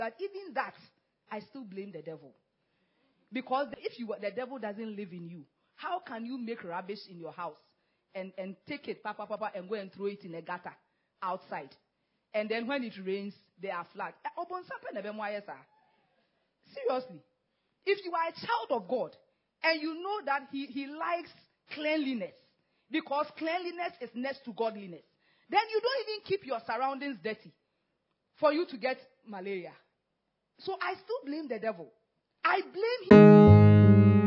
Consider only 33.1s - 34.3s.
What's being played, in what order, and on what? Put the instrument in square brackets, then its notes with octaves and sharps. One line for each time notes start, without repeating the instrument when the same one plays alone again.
[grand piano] D#3 [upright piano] G#3
[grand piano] G#2
G3